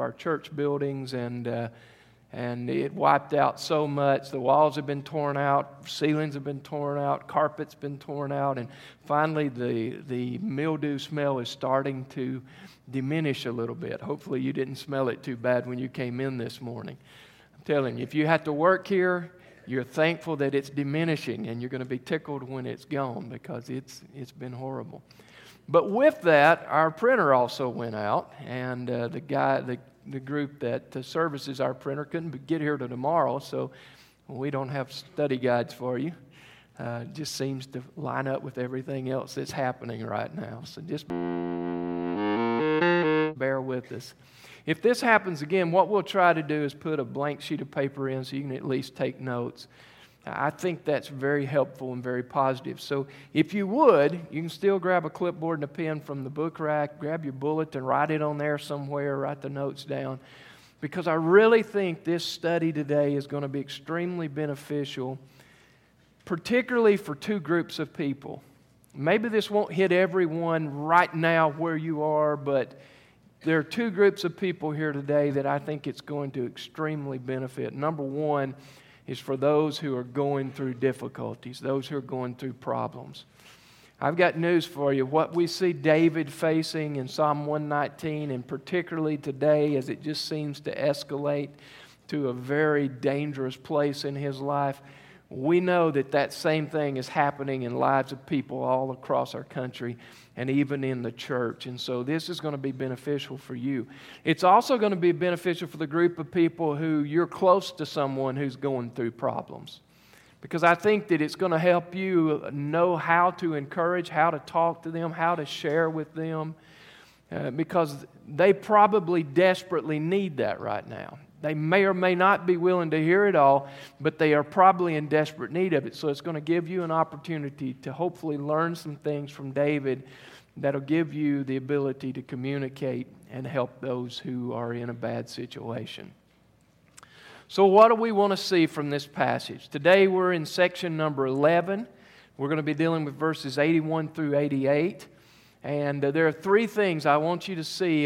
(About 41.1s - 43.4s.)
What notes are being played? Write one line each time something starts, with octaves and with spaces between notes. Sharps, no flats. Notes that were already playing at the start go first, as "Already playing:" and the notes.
Already playing: F2
G#2
A#2
D#3
F3
D#3